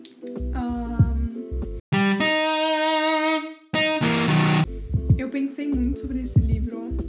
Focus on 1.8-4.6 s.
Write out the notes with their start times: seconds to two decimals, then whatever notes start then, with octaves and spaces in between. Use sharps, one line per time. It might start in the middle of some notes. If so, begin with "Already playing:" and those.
1.93 G3
2.20 D#4
3.75 D#4
4.02 E3 A#3
4.28 D#3 F#3